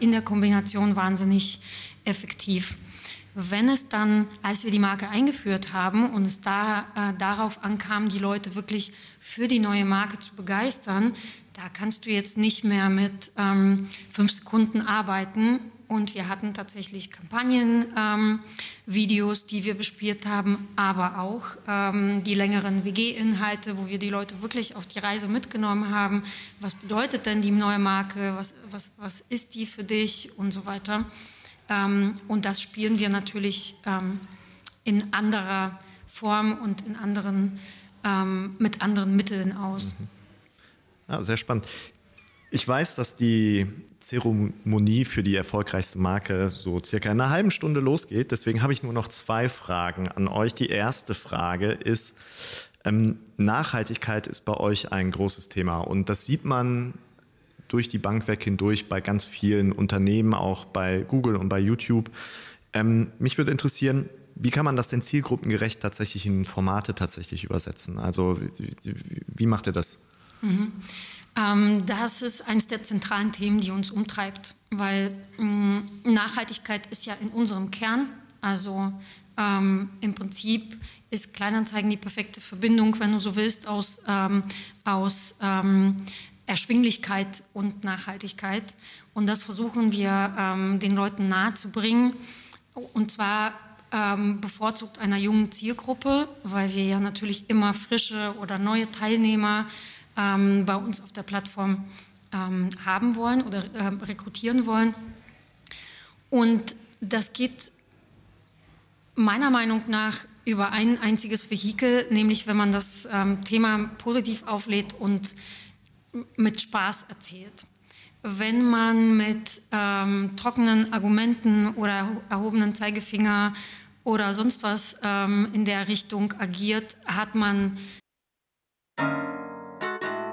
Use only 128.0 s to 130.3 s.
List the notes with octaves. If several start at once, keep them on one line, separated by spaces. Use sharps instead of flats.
F#2 D3 A#3 C#4 D#5
G#3 F#4 A4
A2 G#3 F#4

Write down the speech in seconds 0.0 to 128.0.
in der Kombination wahnsinnig effektiv. Wenn es dann, als wir die Marke eingeführt haben und es da, äh, darauf ankam, die Leute wirklich für die neue Marke zu begeistern, da kannst du jetzt nicht mehr mit ähm, fünf Sekunden arbeiten. Und wir hatten tatsächlich Kampagnen-Videos, ähm, die wir bespielt haben, aber auch ähm, die längeren WG-Inhalte, wo wir die Leute wirklich auf die Reise mitgenommen haben. Was bedeutet denn die neue Marke? Was, was, was ist die für dich? Und so weiter. Ähm, und das spielen wir natürlich ähm, in anderer Form und in anderen, ähm, mit anderen Mitteln aus. Mhm. Ja, sehr spannend. Ich weiß, dass die Zeremonie für die erfolgreichste Marke so circa in einer halben Stunde losgeht. Deswegen habe ich nur noch zwei Fragen an euch. Die erste Frage ist, ähm, Nachhaltigkeit ist bei euch ein großes Thema und das sieht man durch die Bank weg hindurch bei ganz vielen Unternehmen, auch bei Google und bei YouTube. Ähm, mich würde interessieren, wie kann man das denn zielgruppengerecht tatsächlich in Formate tatsächlich übersetzen? Also wie, wie macht ihr das? Mhm. Ähm, das ist eines der zentralen Themen, die uns umtreibt, weil ähm, Nachhaltigkeit ist ja in unserem Kern. Also ähm, im Prinzip ist Kleinanzeigen die perfekte Verbindung, wenn du so willst, aus, ähm, aus ähm, Erschwinglichkeit und Nachhaltigkeit. Und das versuchen wir ähm, den Leuten nahezubringen. Und zwar ähm, bevorzugt einer jungen Zielgruppe, weil wir ja natürlich immer frische oder neue Teilnehmer ähm, bei uns auf der Plattform ähm, haben wollen oder äh, rekrutieren wollen. Und das geht meiner Meinung nach über ein einziges Vehikel, nämlich wenn man das ähm, Thema positiv auflädt und mit Spaß erzählt. Wenn man mit ähm, trockenen Argumenten oder erhobenen Zeigefinger oder sonst was ähm, in der Richtung agiert, hat man